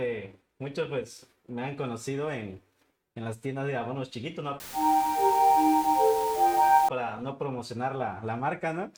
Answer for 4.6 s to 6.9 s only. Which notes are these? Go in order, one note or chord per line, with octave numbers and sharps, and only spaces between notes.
D#4 G5 A#5
G4 A#4
D#4
A4 C5
F4 D#5 G5
G5 A#5